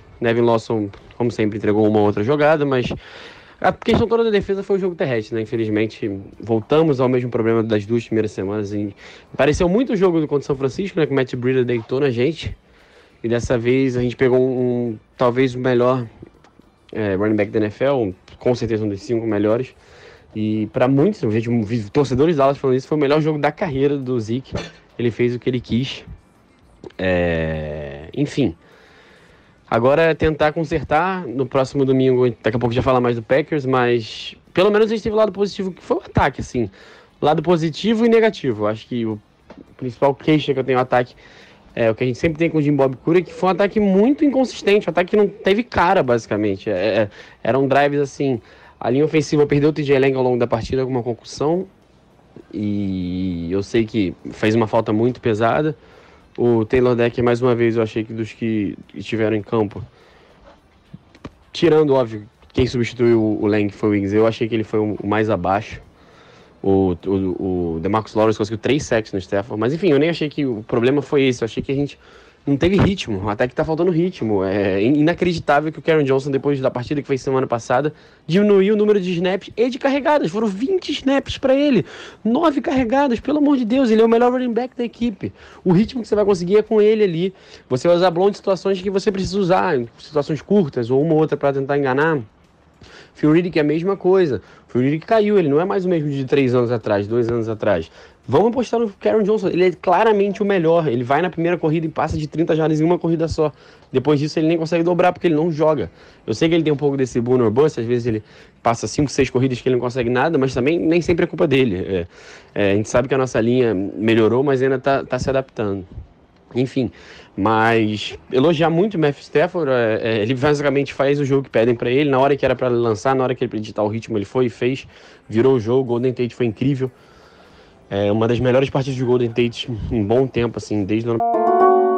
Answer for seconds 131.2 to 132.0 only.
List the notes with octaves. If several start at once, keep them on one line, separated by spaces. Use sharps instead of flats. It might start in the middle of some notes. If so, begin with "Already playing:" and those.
Already playing: A#3
A3 F4
F#4
C#4 F#4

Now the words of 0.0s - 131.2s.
Nevin Lawson, como sempre, entregou uma outra jogada, mas a questão toda da defesa foi o jogo terrestre, né? Infelizmente, voltamos ao mesmo problema das duas primeiras semanas. E pareceu muito o jogo do contra São Francisco, né? Que o Matt Breeder deitou na gente. E dessa vez a gente pegou um, um talvez o melhor é, running back da NFL, com certeza um dos cinco melhores. E para muitos, gente, torcedores da Dallas falando isso, foi o melhor jogo da carreira do Zeke. Ele fez o que ele quis. É, enfim. Agora é tentar consertar. No próximo domingo, daqui a pouco já fala mais do Packers, mas pelo menos a gente teve o lado positivo, que foi o ataque, assim. Lado positivo e negativo. Acho que o principal queixa que eu tenho o ataque é o que a gente sempre tem com o Jim Bob Cura, que foi um ataque muito inconsistente, um ataque que não teve cara, basicamente. É, é, eram drives assim. A linha ofensiva perdeu o TJ Lang ao longo da partida com uma concussão. E eu sei que fez uma falta muito pesada. O Taylor Deck, mais uma vez, eu achei que dos que estiveram em campo, tirando, óbvio, quem substituiu o Lang foi o Wings, eu achei que ele foi o mais abaixo. O, o, o DeMarcus Lawrence conseguiu três sacks no Stafford, mas enfim, eu nem achei que o problema foi esse, eu achei que a gente não teve ritmo, até que tá faltando ritmo. É inacreditável que o Karen Johnson, depois da partida que fez semana passada, diminuiu o número de snaps e de carregadas. Foram 20 snaps para ele. 9 carregadas, pelo amor de Deus, ele é o melhor running back da equipe. O ritmo que você vai conseguir é com ele ali. Você vai usar blonde em situações que você precisa usar, em situações curtas ou uma ou outra para tentar enganar. Phil Riddick é a mesma coisa. Phil Riddick caiu, ele não é mais o mesmo de três anos atrás, dois anos atrás. Vamos apostar no Karen Johnson, ele é claramente o melhor. Ele vai na primeira corrida e passa de 30 jardas em uma corrida só. Depois disso ele nem consegue dobrar porque ele não joga. Eu sei que ele tem um pouco desse Booner Bust, às vezes ele passa 5, 6 corridas que ele não consegue nada, mas também nem sempre é culpa dele. É, é, a gente sabe que a nossa linha melhorou, mas ainda está tá se adaptando. Enfim, mas elogiar muito o Matthew Stafford, é, é, ele basicamente faz o jogo que pedem para ele, na hora que era para lançar, na hora que ele acreditar o ritmo, ele foi e fez, virou o jogo, Golden Tate foi incrível. É uma das melhores partidas de Golden Tate em bom tempo, assim, desde o ano